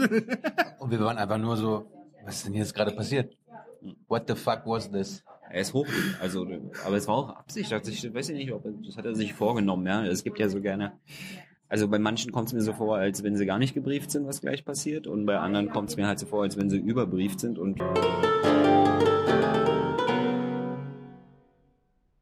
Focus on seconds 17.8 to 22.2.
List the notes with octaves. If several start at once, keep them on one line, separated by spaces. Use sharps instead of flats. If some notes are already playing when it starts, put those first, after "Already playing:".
Already playing: F#2 C#3 F3
A4
A#4
A4
G2 D3 F3 A3 D4 G#4
G4
G#4
A#4
A4
F2 C3 D#3 F#3 A3 G4
G#4
A4
A#4
B4
C#3 F#3 B3 A#4